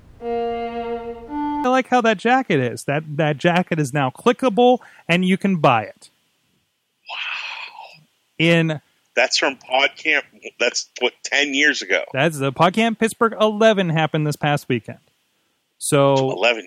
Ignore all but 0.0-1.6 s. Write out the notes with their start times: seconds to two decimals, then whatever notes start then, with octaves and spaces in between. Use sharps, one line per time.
0.22 A#3
1.29 D4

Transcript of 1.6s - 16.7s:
I like how that jacket is. That that jacket is now clickable and you can buy it. Wow. In That's from PodCamp. That's what ten years ago. that's the PodCamp Pittsburgh eleven happened this past weekend. So Eleven